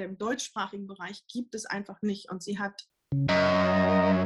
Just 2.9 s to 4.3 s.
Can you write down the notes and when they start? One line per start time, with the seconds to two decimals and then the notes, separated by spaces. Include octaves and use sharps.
3.12 C#3
3.29 F#2 D#5 A#5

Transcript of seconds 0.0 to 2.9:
im deutschsprachigen Bereich, gibt es einfach nicht. Und sie hat